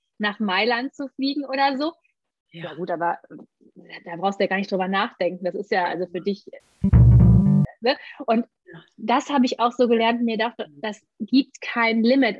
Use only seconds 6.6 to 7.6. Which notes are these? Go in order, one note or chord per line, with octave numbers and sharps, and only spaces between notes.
G3
C2 A#2 E3 F#3
F#3
F3 G3
D3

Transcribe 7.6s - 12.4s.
Ne? Und das habe ich auch so gelernt. Mir darf, das gibt kein Limit.